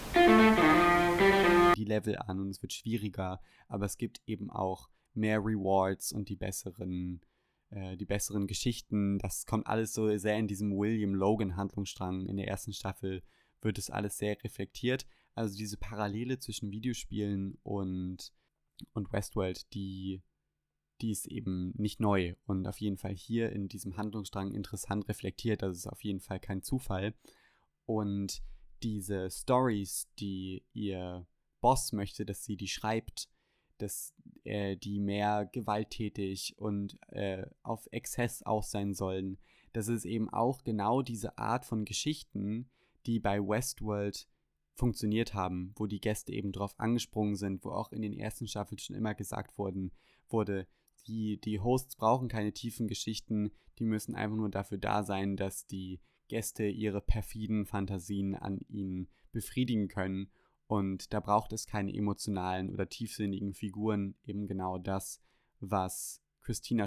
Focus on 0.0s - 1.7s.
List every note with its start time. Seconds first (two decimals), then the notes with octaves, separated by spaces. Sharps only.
0.16 F4
0.28 A3
0.39 A3
0.58 F3
0.62 D#3
0.74 F3
1.20 G3
1.32 G3
1.43 F3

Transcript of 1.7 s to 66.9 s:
die Level an und es wird schwieriger, aber es gibt eben auch mehr Rewards und die besseren, äh, die besseren Geschichten. Das kommt alles so sehr in diesem William Logan Handlungsstrang. In der ersten Staffel wird es alles sehr reflektiert. Also diese Parallele zwischen Videospielen und, und Westworld, die, die ist eben nicht neu und auf jeden Fall hier in diesem Handlungsstrang interessant reflektiert. Das ist auf jeden Fall kein Zufall. Und diese Stories, die ihr Boss möchte, dass sie die schreibt, dass äh, die mehr gewalttätig und äh, auf Exzess aus sein sollen. Das ist eben auch genau diese Art von Geschichten, die bei Westworld funktioniert haben, wo die Gäste eben drauf angesprungen sind, wo auch in den ersten Staffeln schon immer gesagt worden wurde, die, die Hosts brauchen keine tiefen Geschichten, die müssen einfach nur dafür da sein, dass die Gäste ihre perfiden Fantasien an ihnen befriedigen können und da braucht es keine emotionalen oder tiefsinnigen Figuren, eben genau das, was Christina